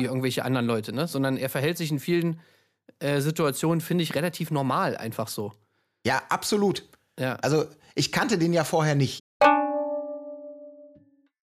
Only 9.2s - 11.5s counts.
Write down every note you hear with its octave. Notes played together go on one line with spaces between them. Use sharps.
C#4 D4 D5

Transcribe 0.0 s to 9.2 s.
wie irgendwelche anderen Leute, ne? Sondern er verhält sich in vielen äh, Situationen, finde ich, relativ normal einfach so. Ja, absolut. Ja. Also ich kannte den ja vorher nicht.